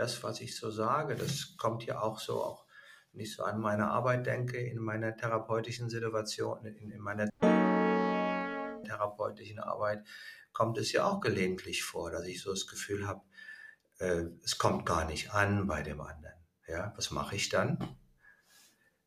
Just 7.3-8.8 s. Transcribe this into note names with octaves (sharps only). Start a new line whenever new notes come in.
F#3 A#3 C#4 D#4 A4 D#5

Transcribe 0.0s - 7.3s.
das, was ich so sage, das kommt ja auch so, auch wenn ich so an meine Arbeit denke, in meiner therapeutischen Situation, in, in meiner